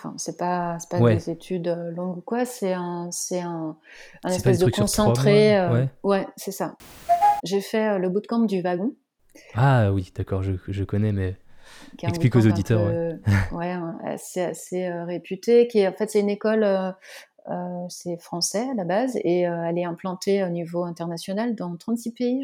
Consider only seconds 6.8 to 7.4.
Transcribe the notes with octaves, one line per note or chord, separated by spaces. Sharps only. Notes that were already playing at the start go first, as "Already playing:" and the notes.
F5
G#5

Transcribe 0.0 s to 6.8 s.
Hein. C'est pas, pas ouais. des études euh, longues ou quoi. C'est un, c'est un, un espèce de concentré. Mois, ouais, euh, ouais c'est ça.